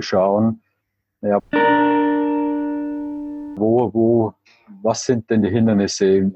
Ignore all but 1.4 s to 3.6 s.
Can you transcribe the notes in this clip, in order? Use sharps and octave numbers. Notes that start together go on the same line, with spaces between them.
D4 A#4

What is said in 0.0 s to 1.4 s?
schauen, ja,